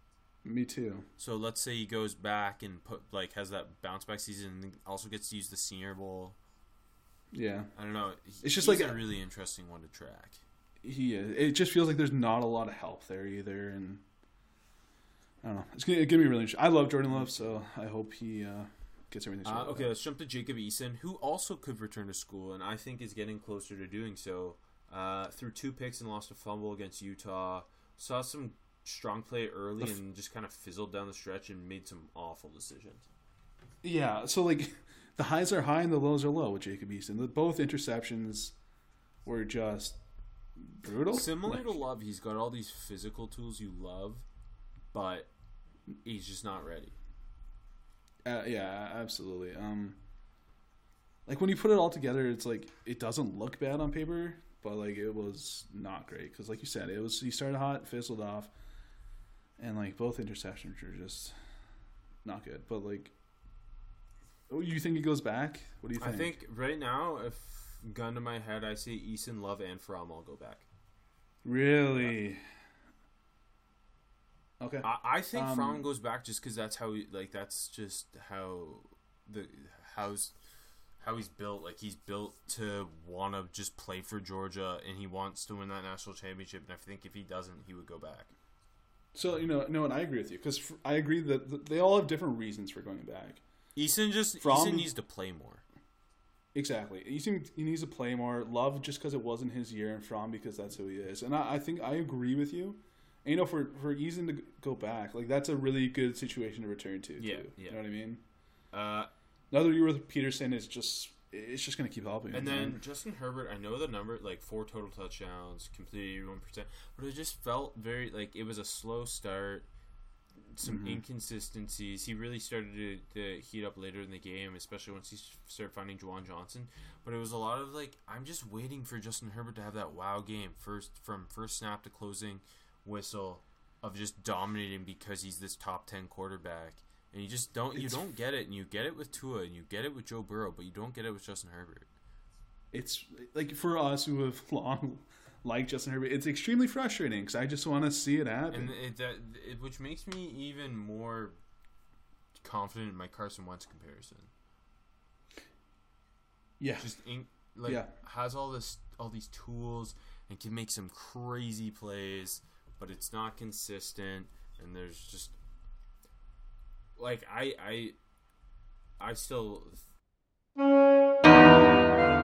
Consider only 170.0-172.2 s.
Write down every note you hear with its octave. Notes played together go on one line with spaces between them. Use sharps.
C#4
E2 G2 A#3 B3 D#4
D3 F5